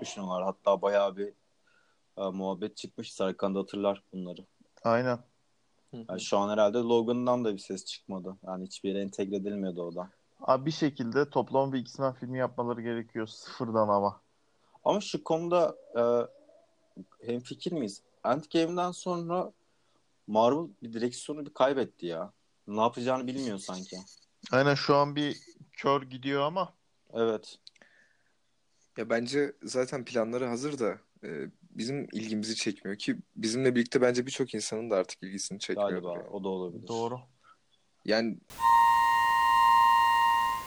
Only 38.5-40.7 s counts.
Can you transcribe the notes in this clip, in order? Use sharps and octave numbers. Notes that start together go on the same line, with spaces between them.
A#5 C6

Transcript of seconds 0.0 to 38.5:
düşünüyorlar. Hatta bayağı bir e, muhabbet çıkmış. Serkan da hatırlar bunları. Aynen. Yani şu an herhalde Logan'dan da bir ses çıkmadı. Yani hiçbir yere entegre edilmiyordu o da. Abi bir şekilde toplam bir X-Men filmi yapmaları gerekiyor sıfırdan ama. Ama şu konuda e, hemfikir miyiz? Endgame'den sonra Marvel bir direksiyonu bir kaybetti ya. Ne yapacağını bilmiyor sanki. Aynen şu an bir kör gidiyor ama Evet. Ya bence zaten planları hazır da e, bizim ilgimizi çekmiyor ki bizimle birlikte bence birçok insanın da artık ilgisini çekmiyor. Galiba yani. o da olabilir. doğru. Yani